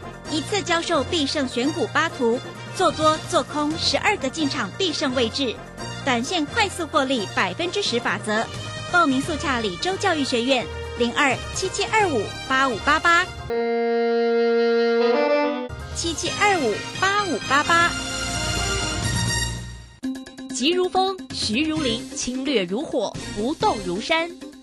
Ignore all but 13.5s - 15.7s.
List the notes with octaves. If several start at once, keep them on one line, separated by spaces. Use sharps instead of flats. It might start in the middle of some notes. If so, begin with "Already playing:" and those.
Already playing: A#3
B3
B3
D4
D4
B3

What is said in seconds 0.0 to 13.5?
一次教授必胜选股八图。做多做空十二个进场必胜位置，短线快速获利百分之十法则。报名速洽李州教育学院零二七七二五八五八八